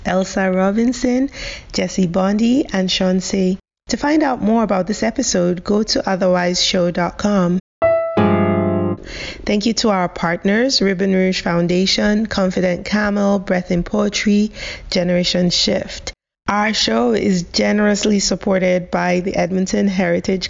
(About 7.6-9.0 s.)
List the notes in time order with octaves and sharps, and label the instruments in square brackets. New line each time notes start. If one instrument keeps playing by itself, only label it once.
[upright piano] E5
[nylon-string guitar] G2 F3 G#3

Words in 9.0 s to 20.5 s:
Thank you to our partners, Ribbon Rouge Foundation, Confident Camel, Breath in Poetry, Generation Shift. Our show is generously supported by the Edmonton Heritage